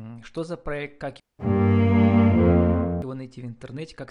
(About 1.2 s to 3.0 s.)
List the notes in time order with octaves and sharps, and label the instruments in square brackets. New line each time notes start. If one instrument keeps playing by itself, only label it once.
[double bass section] G2 [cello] A#3
[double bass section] G2
F2